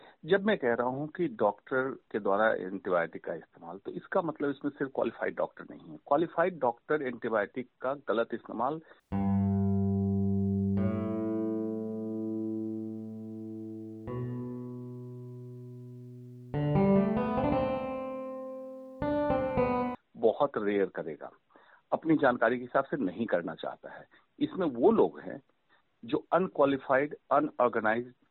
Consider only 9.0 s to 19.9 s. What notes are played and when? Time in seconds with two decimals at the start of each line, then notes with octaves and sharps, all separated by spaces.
9.12 G2
10.77 A2
14.07 B2
16.54 D3
16.75 G3
16.96 A3
17.17 B3
17.37 C4
17.44 D4
17.52 C4
19.02 D4
19.30 C4
19.57 B3